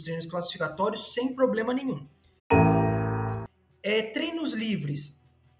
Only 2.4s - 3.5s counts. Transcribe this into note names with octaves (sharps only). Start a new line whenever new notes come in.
A1 A2 G4 A#4 A#5 D#7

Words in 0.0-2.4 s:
treinos classificatórios sem problema nenhum.